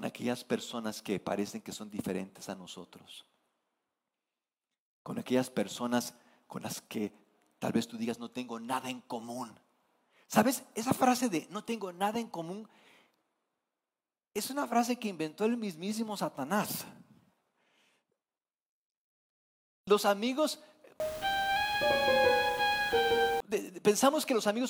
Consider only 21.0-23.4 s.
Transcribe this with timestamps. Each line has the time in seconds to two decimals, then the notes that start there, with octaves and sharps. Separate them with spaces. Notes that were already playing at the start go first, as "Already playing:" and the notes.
Already playing: D#5
21.22 G5
21.56 G#5
21.81 D5
21.90 C#5
22.08 C5
22.24 B4
22.58 G#5
22.93 A#4 G5
23.10 A#4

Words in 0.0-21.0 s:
aquellas personas que parecen que son diferentes a nosotros. Con aquellas personas con las que tal vez tú digas no tengo nada en común. ¿Sabes? Esa frase de no tengo nada en común es una frase que inventó el mismísimo Satanás. Los amigos,